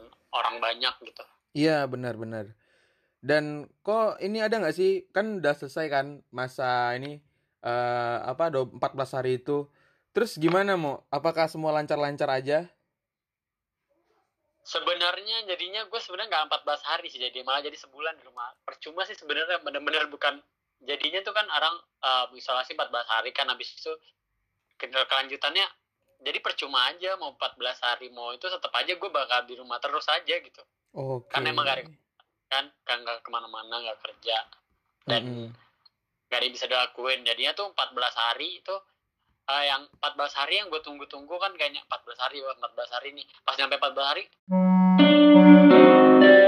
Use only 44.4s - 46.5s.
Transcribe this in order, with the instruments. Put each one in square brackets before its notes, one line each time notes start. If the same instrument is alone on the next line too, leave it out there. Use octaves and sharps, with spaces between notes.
[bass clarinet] F#3
[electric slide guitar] D4
[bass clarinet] F#3
[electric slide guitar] C4 D#4 [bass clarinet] F#4
[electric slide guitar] G4 D5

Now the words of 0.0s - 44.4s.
orang banyak gitu Iya, benar-benar. Dan kok ini ada nggak sih? Kan udah selesai kan masa ini eh apa do 14 hari itu. Terus gimana mau? Apakah semua lancar-lancar aja? Sebenarnya jadinya gue sebenarnya nggak 14 hari sih jadi malah jadi sebulan di rumah. Percuma sih sebenarnya benar-benar bukan jadinya tuh kan orang uh, isolasi 14 hari kan habis itu ke- kelanjutannya jadi percuma aja mau 14 hari mau itu tetap aja gue bakal di rumah terus aja gitu. Oke. Kan emang gak ada- kan kan nggak ke mana-mana nggak kerja. Dan Mm-mm. gak ada yang bisa dilakuin. Jadinya tuh 14 hari itu eh, yang 14 hari yang gue tunggu-tunggu kan kayaknya 14 hari wah 14 hari nih. Pas nyampe 14 hari